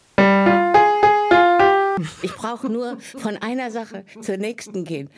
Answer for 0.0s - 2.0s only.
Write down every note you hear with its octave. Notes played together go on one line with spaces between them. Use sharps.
G3
F4
G#4
G#4
F4
G4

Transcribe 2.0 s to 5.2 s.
Ich brauche nur von einer Sache zur nächsten gehen.